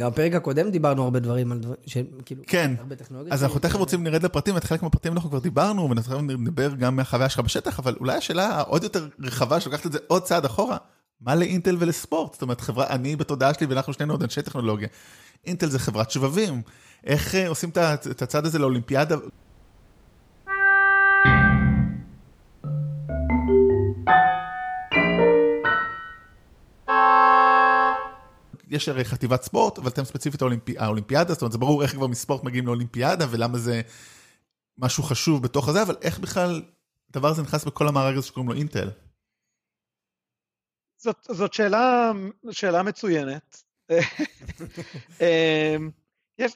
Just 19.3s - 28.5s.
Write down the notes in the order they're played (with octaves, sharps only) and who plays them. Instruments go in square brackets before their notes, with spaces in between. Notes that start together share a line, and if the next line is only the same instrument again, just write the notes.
[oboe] G4
[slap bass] F1 C#2 B2
[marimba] D3
D2
B3
G4
G2
[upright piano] F#5 A5 D#6 G#6 A6
A#1 B6 D7 F7
D4 A#4
E6 F#6 A#6
[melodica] C4 A4 C5 C#5